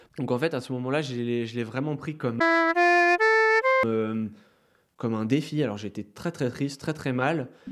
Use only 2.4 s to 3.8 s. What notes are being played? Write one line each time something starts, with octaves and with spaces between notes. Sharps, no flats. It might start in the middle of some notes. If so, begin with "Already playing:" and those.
Already playing: E4
F4
A4
C5